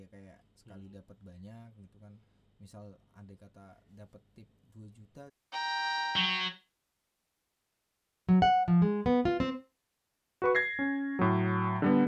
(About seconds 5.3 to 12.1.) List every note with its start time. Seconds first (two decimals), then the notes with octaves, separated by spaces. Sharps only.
5.53 G5 A#5
6.16 F#3
8.29 F#3
8.42 F#5
8.68 F3
8.82 G#3
9.06 B3
9.25 F4
9.40 C4
10.42 F#4 B4 C#6
10.55 G#6 A#6 C7
10.79 C#4
11.19 A2 F#3
11.82 D3 G3 B3